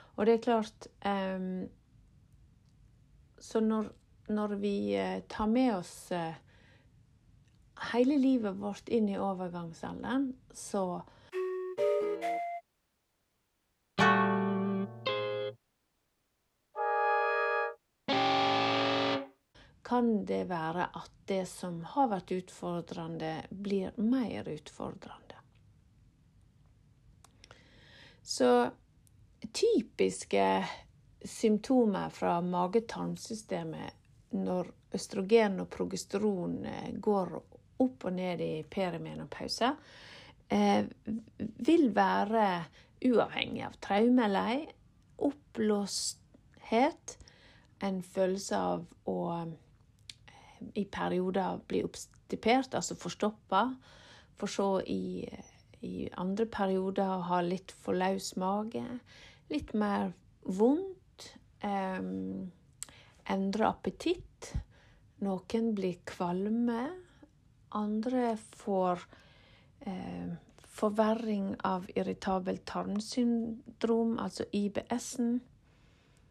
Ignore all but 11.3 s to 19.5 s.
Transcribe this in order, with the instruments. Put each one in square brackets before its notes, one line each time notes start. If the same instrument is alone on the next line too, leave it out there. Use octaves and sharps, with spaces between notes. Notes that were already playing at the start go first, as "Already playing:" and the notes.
[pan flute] F#4
[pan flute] G#4 [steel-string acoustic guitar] A#4 D5
[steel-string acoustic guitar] F#2 E4 A#4
[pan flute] F5
[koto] A#2 A3 F#4 [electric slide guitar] G3
[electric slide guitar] G#4 C5
[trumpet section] G#4 A#4 D5 D#5 G#5
[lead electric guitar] C#4 G4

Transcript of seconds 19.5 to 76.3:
kan det være at det som har vært utfordrende, blir mer utfordrende. Så typiske symptomer fra mage-tarmsystemet når østrogen og progesteron eh, går opp og ned i perimenopause, eh, vil være uavhengig av traume eller ei, oppblåsthet, en følelse av å eh, i perioder bli oppstipert, altså forstoppa, for så i, i andre perioder å ha litt for løs mage, litt mer vondt. eh, endre appetitt. Noen blir kvalme. Andre får eh, forverring av irritabelt tarmsyndrom, altså IBS-en.